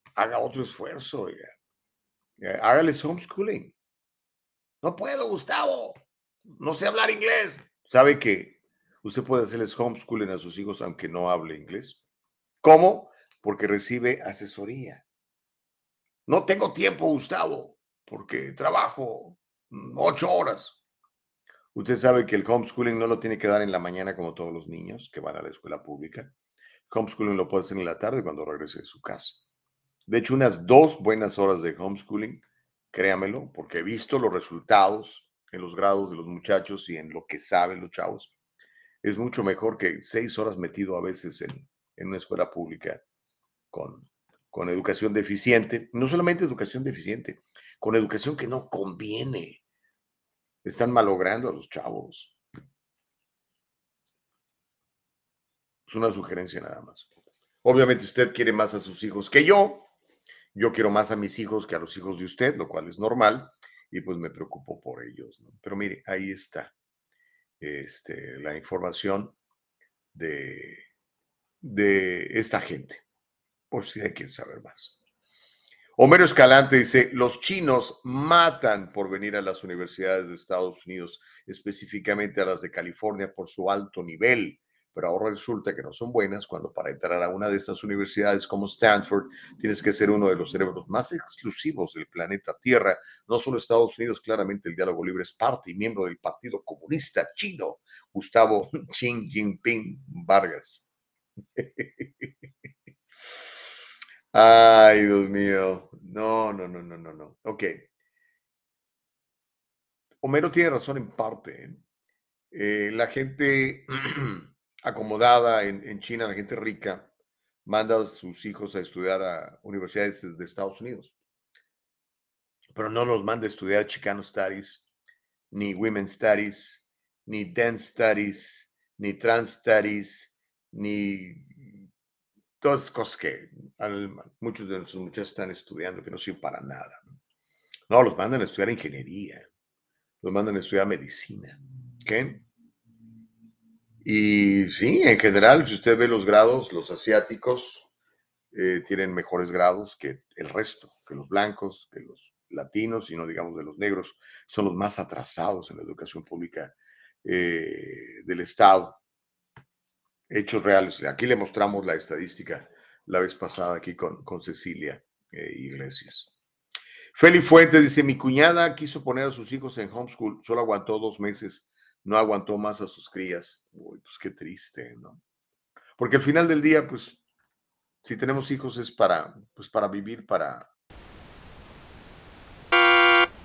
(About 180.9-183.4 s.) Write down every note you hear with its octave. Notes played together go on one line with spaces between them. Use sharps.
F4 B4 F5 G5 C#6 D6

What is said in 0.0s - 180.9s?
haga otro esfuerzo. Eh, hágales homeschooling. No puedo, Gustavo. No sé hablar inglés. ¿Sabe que usted puede hacerles homeschooling a sus hijos aunque no hable inglés? ¿Cómo? Porque recibe asesoría. No tengo tiempo, Gustavo, porque trabajo mm, ocho horas. Usted sabe que el homeschooling no lo tiene que dar en la mañana como todos los niños que van a la escuela pública. Homeschooling lo puede hacer en la tarde cuando regrese de su casa. De hecho, unas dos buenas horas de homeschooling, créamelo, porque he visto los resultados en los grados de los muchachos y en lo que saben los chavos. Es mucho mejor que seis horas metido a veces en, en una escuela pública con con educación deficiente, no solamente educación deficiente, con educación que no conviene. Están malogrando a los chavos. Es una sugerencia nada más. Obviamente usted quiere más a sus hijos que yo. Yo quiero más a mis hijos que a los hijos de usted, lo cual es normal, y pues me preocupo por ellos. Pero mire, ahí está este, la información de, de esta gente por si hay quien saber más. Homero Escalante dice, los chinos matan por venir a las universidades de Estados Unidos, específicamente a las de California por su alto nivel, pero ahora resulta que no son buenas cuando para entrar a una de estas universidades como Stanford tienes que ser uno de los cerebros más exclusivos del planeta Tierra. No solo Estados Unidos, claramente el diálogo libre es parte y miembro del Partido Comunista Chino, Gustavo Xi Jinping Vargas. Ay, Dios mío. No, no, no, no, no, no. Ok. Homero tiene razón en parte. ¿eh? Eh, la gente acomodada en, China, la gente rica, manda a sus hijos a estudiar a universidades de Estados Unidos. Pero no los manda a estudiar Chicano Studies, ni Women Studies, ni Dance Studies, ni Trans Studies, ni todas cosas que muchos de nuestros muchachos están estudiando que no sirven para nada. No, los mandan a estudiar ingeniería, los mandan a estudiar medicina. ¿Ok? Y sí, en general, si usted ve los grados, los asiáticos eh, tienen mejores grados que el resto, que los blancos, que los latinos y no digamos de los negros, son los más atrasados en la educación pública eh, del Estado. Hechos reales. Aquí le mostramos la estadística la vez pasada aquí con, con Cecilia eh, Iglesias. Feli Fuentes dice, mi cuñada quiso poner a sus hijos en homeschool, solo aguantó dos meses, no aguantó más a sus crías. Uy, pues qué triste, ¿no? Porque al final del día, pues, si tenemos hijos es para, pues, para vivir, para,